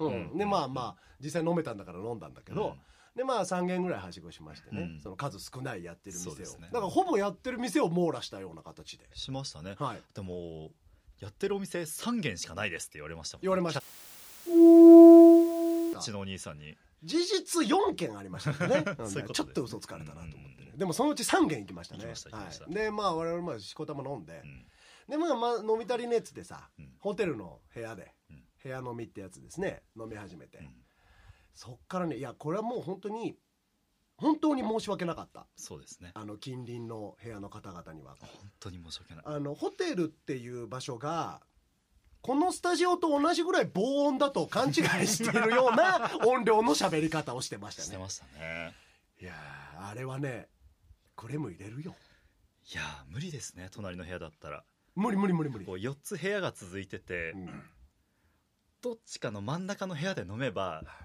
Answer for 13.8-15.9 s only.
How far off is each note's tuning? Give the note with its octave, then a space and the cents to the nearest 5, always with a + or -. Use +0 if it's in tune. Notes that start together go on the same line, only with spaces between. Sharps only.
E4 +25